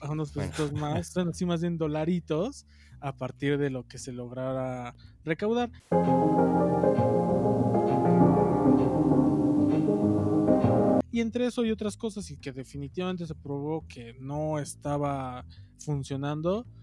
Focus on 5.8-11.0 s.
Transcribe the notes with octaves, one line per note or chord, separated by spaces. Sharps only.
F2 G#4 C5
C3
D#3
F2 G4 A#4
F2
A#4 D5
C3
G#3 G#4 C5
A#2
F3
C2
G#3
A#2
G#3 F4 G#4
C3
F3
D2 D4
G#3
C3
D2 C4
C3
D#3
D2
D2
C3
G#2 D4
D#3
G#3
G#2
G#2
D#3
C2 C4 D#4
A#2
G#3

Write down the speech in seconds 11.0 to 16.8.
Y entre eso y otras cosas, y que definitivamente se probó que no estaba funcionando,